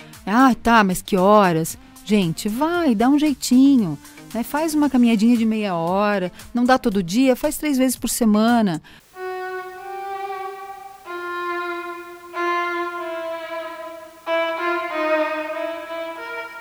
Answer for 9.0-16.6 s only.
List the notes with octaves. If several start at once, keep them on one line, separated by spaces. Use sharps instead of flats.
F#4
G4
F4
F4
E4
E4
F4
D#4
E4
E4
A#4